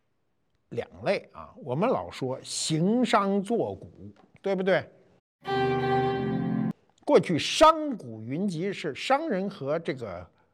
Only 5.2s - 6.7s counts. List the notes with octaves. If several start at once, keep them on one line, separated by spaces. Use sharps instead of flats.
E2 C3 D#3 G4
G4
D2 C3 F3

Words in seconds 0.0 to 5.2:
两类啊，我们老说行商做贾，对不对？